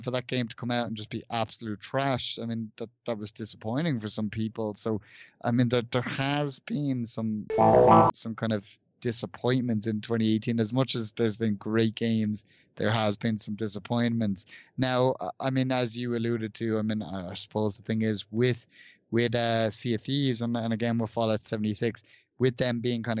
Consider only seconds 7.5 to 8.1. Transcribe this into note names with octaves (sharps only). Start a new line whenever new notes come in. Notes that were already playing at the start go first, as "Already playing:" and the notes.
Already playing: A4
A2 E3
B1
A2 E3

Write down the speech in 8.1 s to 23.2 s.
some kind of disappointments in 2018. As much as there's been great games, there has been some disappointments. Now, I mean, as you alluded to, I mean, I suppose the thing is with with uh, Sea of Thieves and, and again with Fallout 76, with them being kind